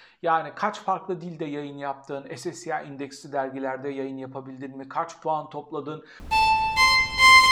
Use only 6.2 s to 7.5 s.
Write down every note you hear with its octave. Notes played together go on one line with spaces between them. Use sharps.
A5
C6
C6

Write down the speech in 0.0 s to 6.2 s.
Yani kaç farklı dilde yayın yaptın, SSCI indeksli dergilerde yayın yapabildin mi, kaç puan topladın,